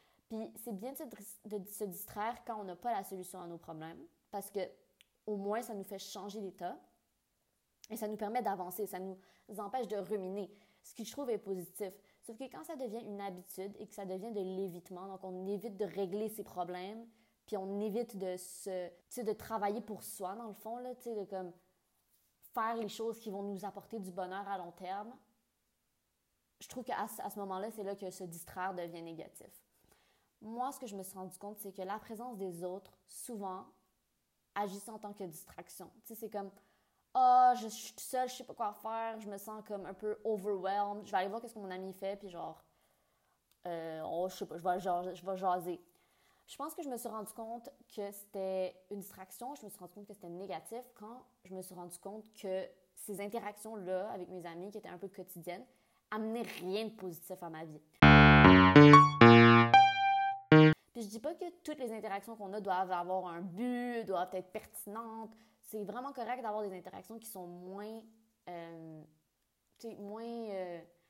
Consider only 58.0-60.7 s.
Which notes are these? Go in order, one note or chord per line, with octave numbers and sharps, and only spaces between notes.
D2
F#2
D3
C#6
A#2
G5
D#3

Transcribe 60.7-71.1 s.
Puis je dis pas que toutes les interactions qu'on a doivent avoir un but, doivent être pertinentes. C'est vraiment correct d'avoir des interactions qui sont moins, euh, moins euh,